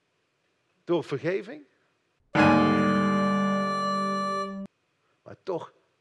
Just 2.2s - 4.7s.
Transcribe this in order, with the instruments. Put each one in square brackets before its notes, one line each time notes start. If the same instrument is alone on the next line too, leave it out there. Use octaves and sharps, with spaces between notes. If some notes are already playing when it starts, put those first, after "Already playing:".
[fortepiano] D#2 G#2 G#5 [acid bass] D3 [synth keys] G3 [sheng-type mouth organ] D5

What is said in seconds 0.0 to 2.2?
door vergeving.